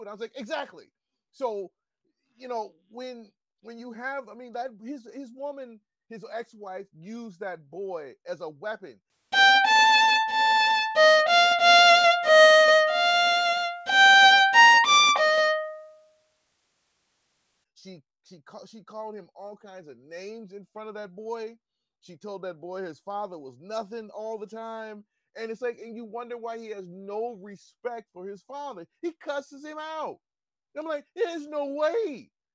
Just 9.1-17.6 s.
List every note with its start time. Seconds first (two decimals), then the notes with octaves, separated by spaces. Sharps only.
9.34 G5
9.67 A5
10.32 A5
10.97 D#5
11.29 F5
11.61 F5
12.27 D#5
12.92 F5
13.89 G5
14.55 A#5
14.87 D6
15.19 D#5